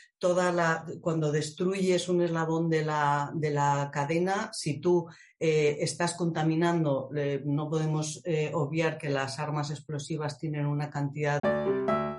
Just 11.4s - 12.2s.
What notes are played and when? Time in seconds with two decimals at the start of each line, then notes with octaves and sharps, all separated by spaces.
11.43 D2 D5
11.66 C3 G3
11.88 D2 E5